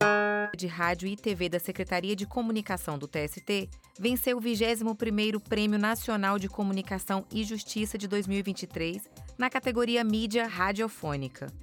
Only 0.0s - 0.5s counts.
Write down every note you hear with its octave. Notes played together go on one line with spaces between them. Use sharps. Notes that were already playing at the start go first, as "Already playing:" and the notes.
G#3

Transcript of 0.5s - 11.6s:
de Rádio e TV da Secretaria de Comunicação do TST, venceu o 21º Prêmio Nacional de Comunicação e Justiça de 2023 na categoria Mídia Radiofônica.